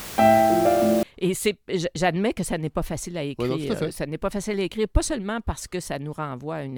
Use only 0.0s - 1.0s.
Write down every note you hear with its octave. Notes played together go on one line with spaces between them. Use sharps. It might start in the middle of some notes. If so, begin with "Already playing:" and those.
A2 E5 G5
F3
D5 F5
A2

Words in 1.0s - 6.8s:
Et c'est, j'admets que ça n'est pas facile à écrire. non, fait. ça n'est pas facile à écrire, pas seulement parce que ça nous renvoie à une